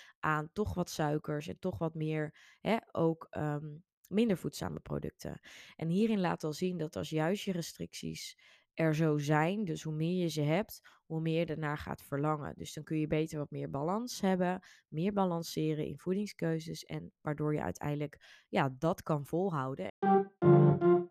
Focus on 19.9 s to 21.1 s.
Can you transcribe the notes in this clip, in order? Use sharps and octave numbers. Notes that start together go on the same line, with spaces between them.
G3 G4
G2 D3 F3 F4
F3 F4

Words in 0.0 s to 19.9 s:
aan toch wat suikers en toch wat meer, hè, ook um, minder voedzame producten. En hierin laat al zien dat als juist je restricties er zo zijn. Dus hoe meer je ze hebt, hoe meer je daarna gaat verlangen. Dus dan kun je beter wat meer balans hebben, meer balanceren in voedingskeuzes. En waardoor je uiteindelijk ja, dat kan volhouden.